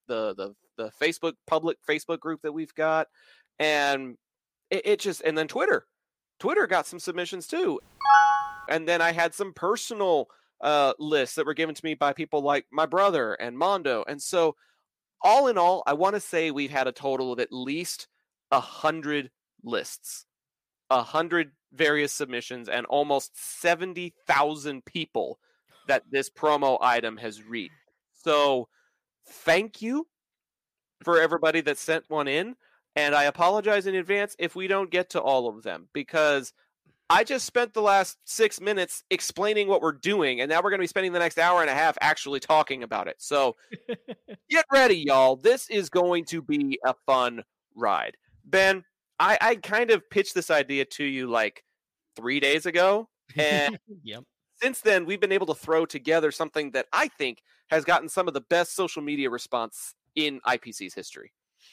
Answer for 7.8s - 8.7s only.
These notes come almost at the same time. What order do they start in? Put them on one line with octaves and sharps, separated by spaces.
C#6 G#5 E6 F#6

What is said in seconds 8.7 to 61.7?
And then I had some personal uh, lists that were given to me by people like my brother and Mondo. And so, all in all, I want to say we've had a total of at least a hundred lists, a hundred various submissions, and almost seventy thousand people that this promo item has reached. So, thank you for everybody that sent one in. And I apologize in advance if we don't get to all of them because I just spent the last six minutes explaining what we're doing, and now we're going to be spending the next hour and a half actually talking about it. So get ready, y'all. This is going to be a fun ride. Ben, I, I kind of pitched this idea to you like three days ago. And yep. since then, we've been able to throw together something that I think has gotten some of the best social media response in IPC's history.